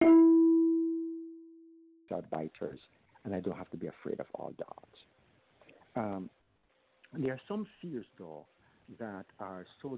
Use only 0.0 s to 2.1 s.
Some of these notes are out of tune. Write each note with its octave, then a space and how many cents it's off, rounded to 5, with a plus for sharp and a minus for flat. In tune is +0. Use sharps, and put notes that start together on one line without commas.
E4 -5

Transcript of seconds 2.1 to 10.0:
are biters, and I don't have to be afraid of all dogs. Um, there are some fears, though, that are so